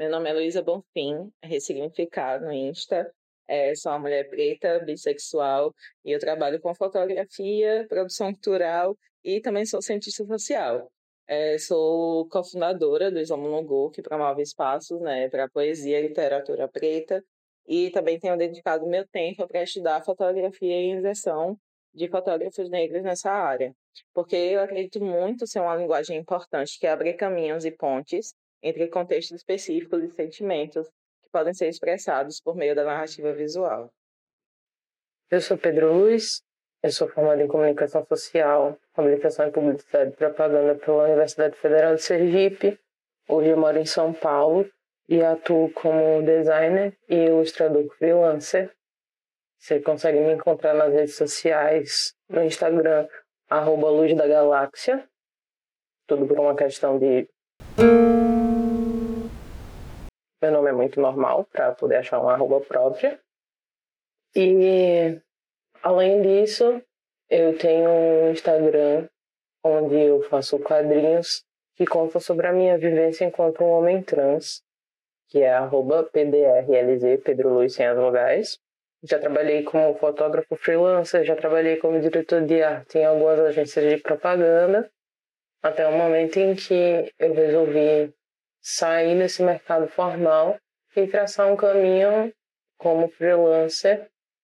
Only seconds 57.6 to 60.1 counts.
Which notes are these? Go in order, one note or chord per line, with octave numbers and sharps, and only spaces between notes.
A3 A#3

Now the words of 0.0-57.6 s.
Meu nome é Luísa Bonfim, ressignificado no Insta. É, sou uma mulher preta, bissexual, e eu trabalho com fotografia, produção cultural e também sou cientista social. É, sou cofundadora do Islamo que promove espaços né, para poesia e literatura preta, e também tenho dedicado meu tempo para estudar fotografia e inserção de fotógrafos negros nessa área, porque eu acredito muito ser uma linguagem importante que abre caminhos e pontes entre contextos específicos e sentimentos podem ser expressados por meio da narrativa visual. Eu sou Pedro Luiz, eu sou formado em Comunicação Social, Comunicação e Publicidade e Propaganda pela Universidade Federal de Sergipe. Hoje eu moro em São Paulo e atuo como designer e ilustrador freelancer. Você consegue me encontrar nas redes sociais, no Instagram, arroba Luz da Galáxia. Tudo por uma questão de